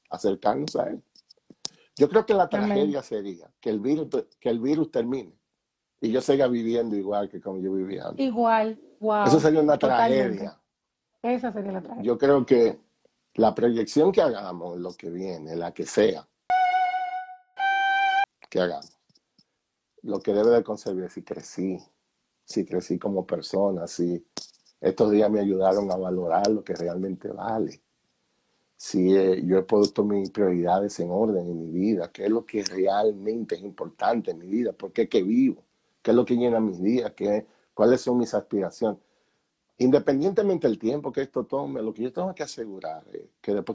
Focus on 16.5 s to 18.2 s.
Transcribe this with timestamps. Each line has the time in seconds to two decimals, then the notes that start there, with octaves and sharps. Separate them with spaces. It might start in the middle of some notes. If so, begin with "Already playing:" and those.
Already playing: F#5
17.59 G5